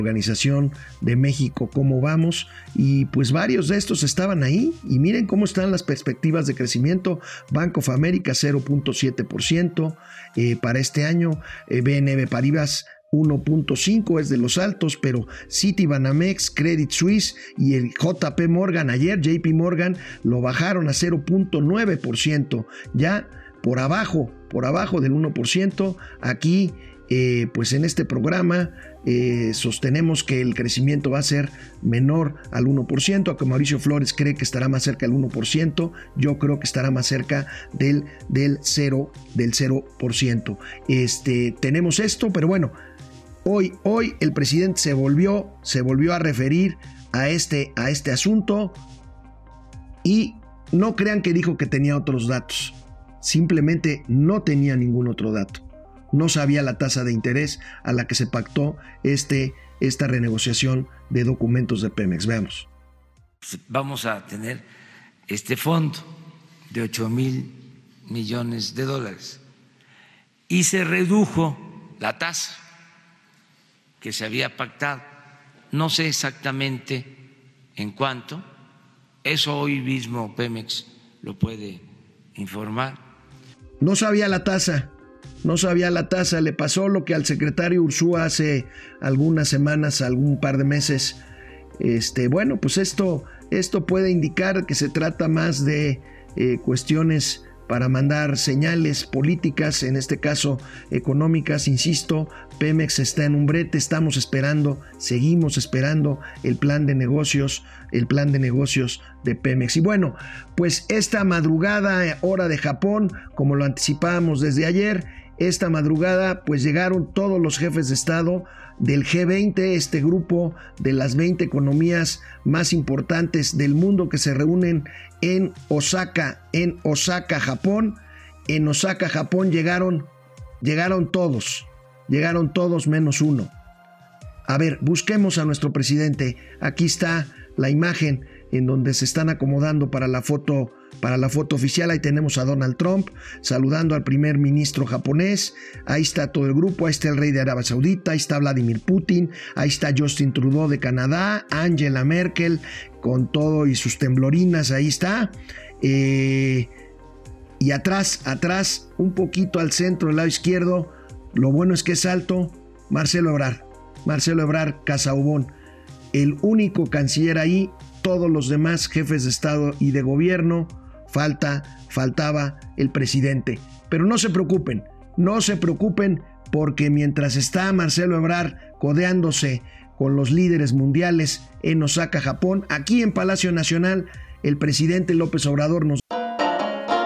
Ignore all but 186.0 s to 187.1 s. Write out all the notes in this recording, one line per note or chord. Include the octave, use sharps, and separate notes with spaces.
A#3 B4
F3 D4 E4 A#5
G#3 C#4
A#3 C#4 F4 A#4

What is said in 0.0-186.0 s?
Organización de México, cómo vamos, y pues varios de estos estaban ahí, y miren cómo están las perspectivas de crecimiento. Bank of America 0.7% eh, para este año, eh, BNB Paribas 1.5 es de los altos, pero Citibanamex, Credit Suisse y el JP Morgan ayer, JP Morgan, lo bajaron a 0.9%. Ya por abajo, por abajo del 1%. Aquí, eh, pues en este programa, eh, sostenemos que el crecimiento va a ser menor al 1%, aunque Mauricio Flores cree que estará más cerca del 1%, yo creo que estará más cerca del, del 0%. Del 0%. Este, tenemos esto, pero bueno, hoy, hoy el presidente se volvió, se volvió a referir a este, a este asunto y no crean que dijo que tenía otros datos, simplemente no tenía ningún otro dato no sabía la tasa de interés a la que se pactó este, esta renegociación de documentos de Pemex. Veamos. Vamos a tener este fondo de 8 mil millones de dólares y se redujo la tasa que se había pactado. No sé exactamente en cuánto, eso hoy mismo Pemex lo puede informar. No sabía la tasa, no sabía la tasa, le pasó lo que al secretario Ursúa hace algunas semanas, algún par de meses. Este, bueno, pues esto, esto puede indicar que se trata más de eh, cuestiones para mandar señales políticas, en este caso económicas, insisto, Pemex está en un brete, estamos esperando, seguimos esperando el plan de negocios, el plan de negocios de Pemex. Y bueno, pues esta madrugada, hora de Japón, como lo anticipábamos desde ayer, esta madrugada pues llegaron todos los jefes de Estado del G20, este grupo de las 20 economías más importantes del mundo que se reúnen en Osaka, en Osaka, Japón. En Osaka, Japón llegaron, llegaron todos, llegaron todos menos uno. A ver, busquemos a nuestro presidente. Aquí está la imagen en donde se están acomodando para la foto para la foto oficial. Ahí tenemos a Donald Trump saludando al primer ministro japonés. Ahí está todo el grupo. Ahí está el rey de Arabia Saudita. Ahí está Vladimir Putin. Ahí está Justin Trudeau de Canadá. Angela Merkel con todo y sus temblorinas. Ahí está. Eh, y atrás, atrás, un poquito al centro, del lado izquierdo. Lo bueno es que es alto. Marcelo Ebrard. Marcelo Ebrard Casaubón. El único canciller ahí todos los demás jefes de Estado y de gobierno, falta, faltaba el presidente. Pero no se preocupen, no se preocupen porque mientras está Marcelo Ebrard codeándose con los líderes mundiales en Osaka, Japón, aquí en Palacio Nacional, el presidente López Obrador nos